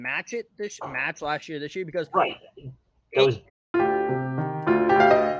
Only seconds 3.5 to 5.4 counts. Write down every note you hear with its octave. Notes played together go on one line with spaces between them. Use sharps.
F4
D2 G4
C3
D#3
D2 F4
G4
D2 F5
D#5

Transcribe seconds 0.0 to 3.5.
match it this match last year this year because right. Was...